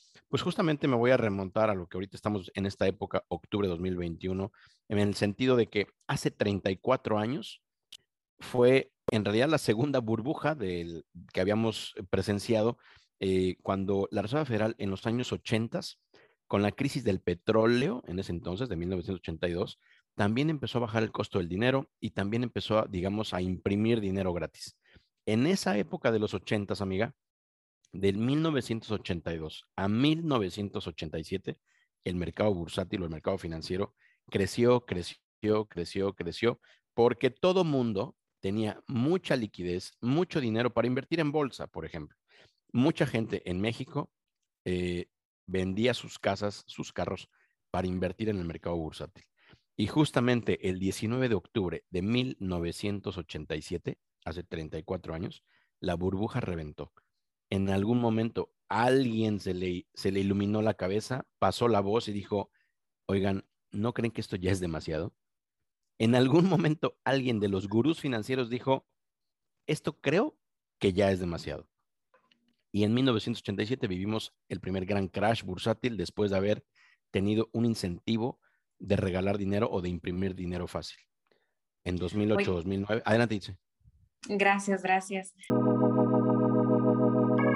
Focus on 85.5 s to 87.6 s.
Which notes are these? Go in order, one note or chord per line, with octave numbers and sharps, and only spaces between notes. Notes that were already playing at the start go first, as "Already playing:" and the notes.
Already playing: B2 G#3 B3 D#4
C#5